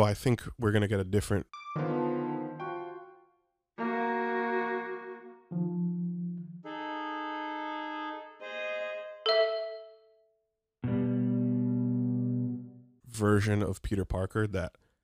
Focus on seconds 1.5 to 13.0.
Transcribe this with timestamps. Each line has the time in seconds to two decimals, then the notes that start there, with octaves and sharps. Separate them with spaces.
1.53 D6
1.76 D3 D#3 B3 F4 C5
1.90 F3
2.60 F4 F#4 G5
3.78 A#3 F#4
5.51 D#3 F3
6.65 D#4 G#4 A4
8.41 G#4 C5 D#5
9.26 A4 E5
10.84 B2 G3